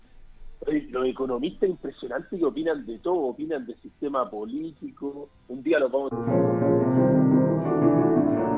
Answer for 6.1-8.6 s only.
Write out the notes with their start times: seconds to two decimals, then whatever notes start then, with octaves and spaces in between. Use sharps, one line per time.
6.11 A#2
6.27 F3 G#3 C#4
6.45 A#2
6.61 F3 G#3 C#4
6.79 C3
6.96 D#3 G3 C4
7.13 C3
7.31 D#3 G3 C4
7.47 E3
7.64 A3 D4 F#4
7.82 E3
7.98 A3 D4 F#4
8.16 A2
8.32 F#3 A#3 D4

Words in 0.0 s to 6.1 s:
los economistas impresionantes que opinan de todo, opinan del sistema político, un día los vamos